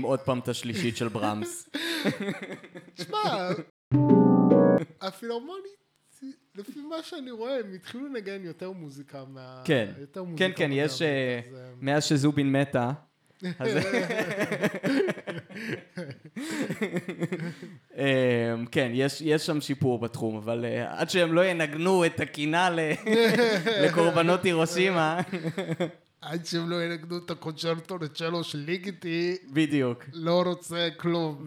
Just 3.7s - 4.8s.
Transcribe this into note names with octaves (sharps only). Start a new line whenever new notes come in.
C3 D4
F#3 G#3 B3 C4 G4 G#4
D#4 A#4 B4 C#5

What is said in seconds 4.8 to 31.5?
הפילהרמונית, לפי מה שאני רואה, הם התחילו לנגן יותר מוזיקה מה... כן, יותר מוזיקה כן, כן, יש, אה, אה, מאז שזובין מתה. אמ, כן, יש, שם שיפור בתחום, אבל אה, עד שהם לא ינגנו את הקינה לקורבנות הירושימה, עד שהם לא ינגנו את הקונצ'רטו לצ'לו של ליגיטי, בדיוק, לא רוצה כלום.